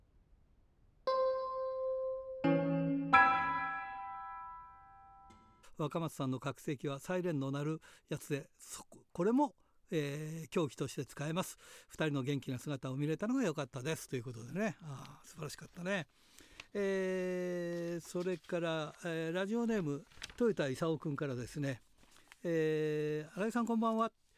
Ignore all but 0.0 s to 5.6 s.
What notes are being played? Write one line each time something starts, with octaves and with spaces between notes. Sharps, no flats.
C5
E3 C#4
G5 B5 E6 G#6 D7